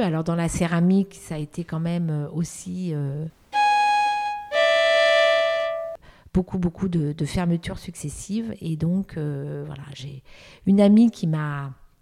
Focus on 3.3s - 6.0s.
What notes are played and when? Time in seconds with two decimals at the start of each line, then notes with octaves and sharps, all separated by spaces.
3.54 G#5
4.53 D5 E5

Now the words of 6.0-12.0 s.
beaucoup beaucoup de, fermetures successives. Et donc, voilà, j'ai une amie qui m'a